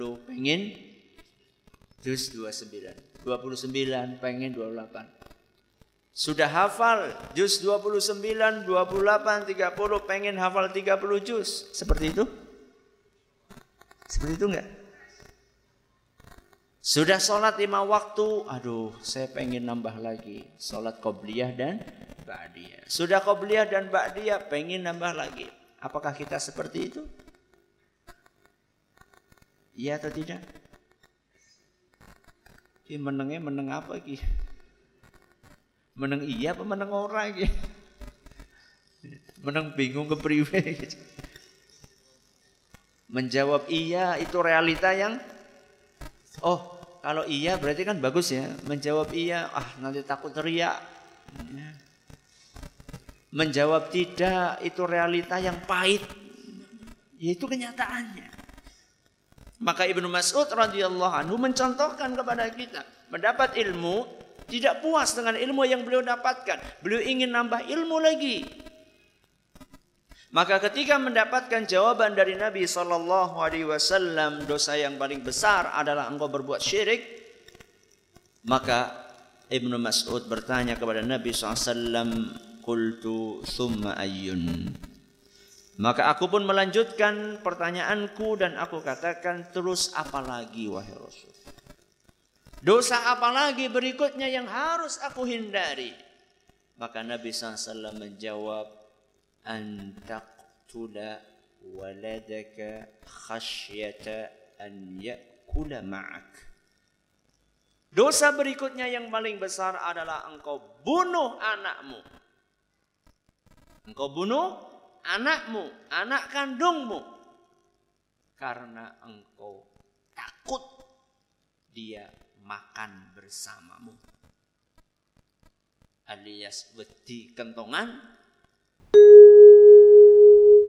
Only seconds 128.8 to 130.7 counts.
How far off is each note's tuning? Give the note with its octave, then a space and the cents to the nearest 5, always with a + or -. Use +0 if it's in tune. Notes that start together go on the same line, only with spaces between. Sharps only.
G#4 +0